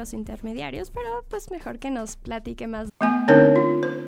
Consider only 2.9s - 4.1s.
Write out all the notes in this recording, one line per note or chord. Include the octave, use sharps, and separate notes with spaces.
A3 B3 G#5
D3 C4 D4 D#4 A#4 C#5
F4
C5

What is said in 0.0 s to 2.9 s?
los intermediarios, pero pues mejor que nos platique más